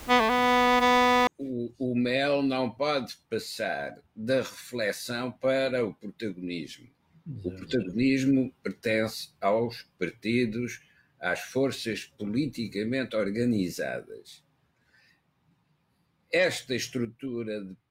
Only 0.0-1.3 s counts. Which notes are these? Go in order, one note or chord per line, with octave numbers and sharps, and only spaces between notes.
B3
A3
B3
B3